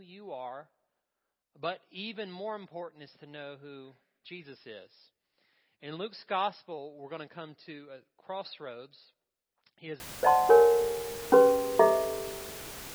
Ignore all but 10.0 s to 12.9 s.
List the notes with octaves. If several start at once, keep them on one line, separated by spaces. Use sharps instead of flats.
C5 D5 D#5 F#5 A5 C6
G4 A4 A#4 C#5 G#5
C#4 G4 G#4 B4 C6
G4 A4 D#5 E5 A#5 D6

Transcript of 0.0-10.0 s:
you are, but even more important is to know who Jesus is. In Luke's gospel, we're going to come to a crossroads. He has